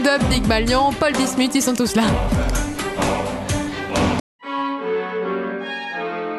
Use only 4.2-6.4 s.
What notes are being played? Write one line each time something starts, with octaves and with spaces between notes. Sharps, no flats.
C#4 B5
F#3 A3 B3 A4
F#3 G3 A#3 C#4
G#5 A#5
F3 A3 D#4 A4